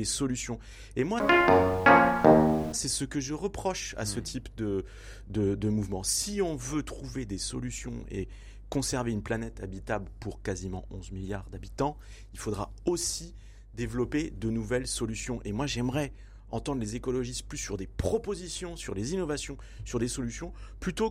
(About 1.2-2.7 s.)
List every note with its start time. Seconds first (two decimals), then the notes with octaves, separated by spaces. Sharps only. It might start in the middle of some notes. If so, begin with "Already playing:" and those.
Already playing: G#3 C#4
1.29 F4
1.48 F#2
1.86 F3 A#3 C#4
2.25 D#2